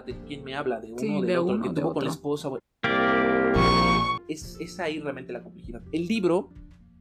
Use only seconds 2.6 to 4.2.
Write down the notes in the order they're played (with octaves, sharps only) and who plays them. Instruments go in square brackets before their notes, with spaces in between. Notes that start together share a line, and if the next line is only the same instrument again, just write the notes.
[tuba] C2 [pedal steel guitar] A#3 G4 D5
[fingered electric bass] A#1 A#2 [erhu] C#6